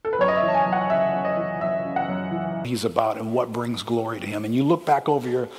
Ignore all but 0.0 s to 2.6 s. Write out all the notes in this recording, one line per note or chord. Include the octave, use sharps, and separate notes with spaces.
A4
B4
F#2 C#5
D#5
E5
E3
A5
G#5
F#2
F#5
C#3 E5
F#2
D#5
E3
F#2 E5
C#3
F#5
F#2
E3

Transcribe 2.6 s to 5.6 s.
He's about and what brings glory to Him. And you look back over your